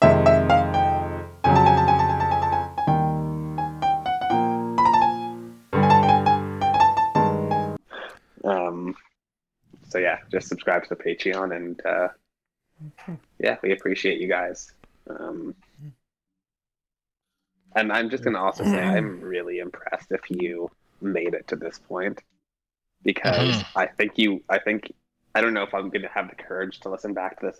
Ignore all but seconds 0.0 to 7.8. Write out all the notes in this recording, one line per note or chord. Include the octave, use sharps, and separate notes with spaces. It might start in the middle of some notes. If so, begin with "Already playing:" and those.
F2 C3 D#3 G#3 E5
E5
F5
G5
F2 C#3 F#3 G#5
A5
G#5
A5
G#5
A5
G#5
A5
G#5
A5
G#5
G#5
D#2 D#3 G3 G5
G#5
G5
F#5
F#5
A#2 F3 A#3 G5
B5
A#5
A5
G#5
G2 D3 G3
G#5
A5
G5
G#5
G#5
G5
G#5
A5
A5
G2 D#3 G#3 A5
G#5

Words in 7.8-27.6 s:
um, so yeah, just subscribe to the Patreon, and uh, yeah, we appreciate you guys. Um, and I'm just going to also say I'm really impressed if you made it to this point because Mhm. I think you, I think, I don't know if I'm going to have the courage to listen back to this